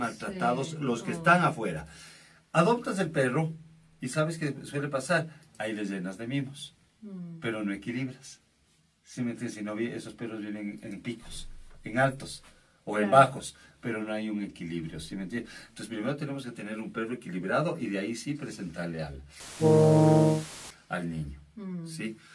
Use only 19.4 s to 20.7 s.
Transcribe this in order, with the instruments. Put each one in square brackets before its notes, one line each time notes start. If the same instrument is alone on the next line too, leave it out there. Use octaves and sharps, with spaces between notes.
[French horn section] A2 D#3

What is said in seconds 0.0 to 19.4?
maltratados Sí. los que Oh. están afuera. Adoptas el perro y sabes que suele pasar, ahí les llenas de mimos, Mm. pero no equilibras. ¿Sí me entiendes? Si no, esos perros vienen en picos, en altos o en bajos, pero no hay un equilibrio, ¿sí me entiendes? Entonces primero tenemos que tener un perro equilibrado y de ahí sí presentarle al,